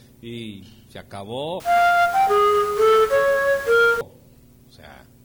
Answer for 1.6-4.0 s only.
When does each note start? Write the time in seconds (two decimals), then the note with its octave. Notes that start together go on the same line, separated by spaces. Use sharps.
1.66 F5
2.13 G5
2.29 G#4
2.78 A4
3.10 C#5
3.67 A#4